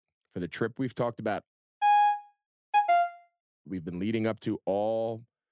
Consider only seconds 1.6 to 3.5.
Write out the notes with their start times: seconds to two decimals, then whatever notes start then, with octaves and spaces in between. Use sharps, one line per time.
1.82 G#5
2.74 G#5
2.89 F5